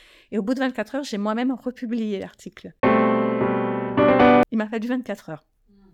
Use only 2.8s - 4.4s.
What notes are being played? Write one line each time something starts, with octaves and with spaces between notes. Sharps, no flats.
B2 G3 A3 C4
B2 G3
B2 G3 D4
C4
B3 D4